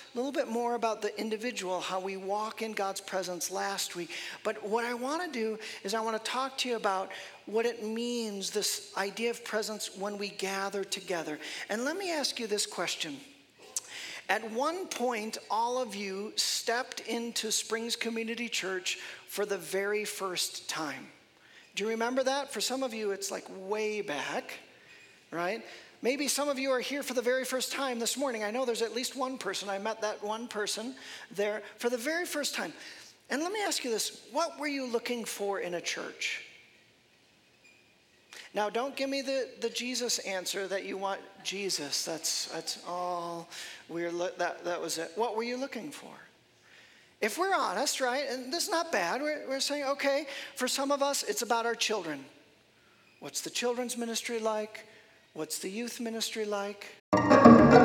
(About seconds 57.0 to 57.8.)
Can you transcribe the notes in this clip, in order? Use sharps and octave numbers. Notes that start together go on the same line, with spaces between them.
G2 A#5
C4 C#4 G#4 C5 C#5
G#2 C#3 A#3
D2
C4 A#4 B4 F#5